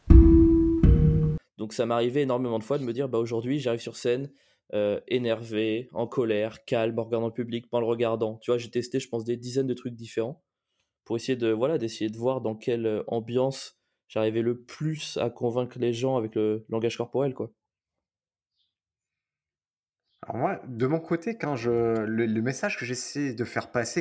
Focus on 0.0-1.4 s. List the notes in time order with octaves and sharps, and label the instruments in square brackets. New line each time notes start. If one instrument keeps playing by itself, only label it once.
[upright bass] E4
D#3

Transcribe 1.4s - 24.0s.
Donc ça m'arrivait énormément de fois de me dire bah aujourd'hui j'arrive sur scène euh, énervé, en colère, calme, en regardant le public, pas en le regardant. Tu vois, j'ai testé je pense des dizaines de trucs différents pour essayer de voilà d'essayer de voir dans quelle ambiance j'arrivais le plus à convaincre les gens avec le langage corporel quoi. Alors moi, de mon côté, quand je le, le message que j'essaie de faire passer